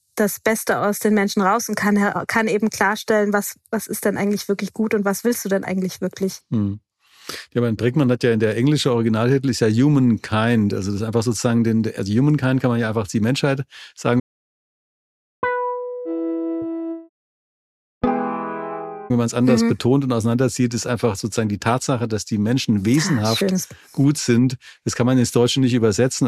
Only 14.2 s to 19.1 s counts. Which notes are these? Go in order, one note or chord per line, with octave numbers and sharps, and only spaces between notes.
B4
E4
E3 G#3 B3 G4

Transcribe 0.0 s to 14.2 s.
das Beste aus den Menschen raus und kann, kann eben klarstellen, was, was ist denn eigentlich wirklich gut und was willst du denn eigentlich wirklich. Hm. Ja, mein Breckmann hat ja in der englische Originaltitel ist ja Humankind. Also das ist einfach sozusagen den, also Humankind kann man ja einfach die Menschheit sagen,